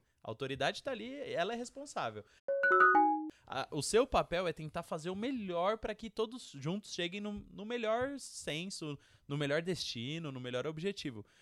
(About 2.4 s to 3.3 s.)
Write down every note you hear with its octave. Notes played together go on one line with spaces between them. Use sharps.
C#5
F#6
F#4 E6
D#6 F#6
D#4 G#5